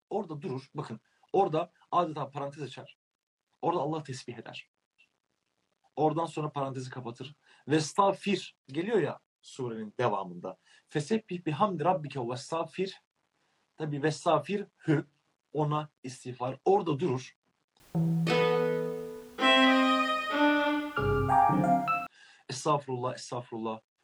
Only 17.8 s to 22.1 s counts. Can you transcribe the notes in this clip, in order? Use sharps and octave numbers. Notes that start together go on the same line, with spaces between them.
E3
B3 A4 D#5
C4 E5
D#5
D4
G#1 G2 C3 G#4 D6 F6
F5 G5 G#5 A#5 D6
D3 D#3 F#3 C4
F5
E6